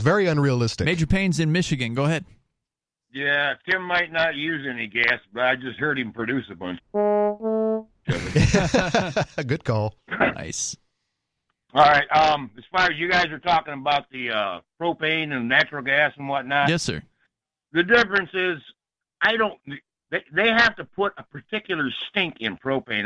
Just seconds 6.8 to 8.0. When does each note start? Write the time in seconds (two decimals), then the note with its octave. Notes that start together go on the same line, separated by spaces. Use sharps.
6.95 G#3
7.42 A3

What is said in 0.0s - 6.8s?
Very unrealistic. Major Payne's in Michigan. Go ahead. Yeah, Tim might not use any gas, but I just heard him produce a bunch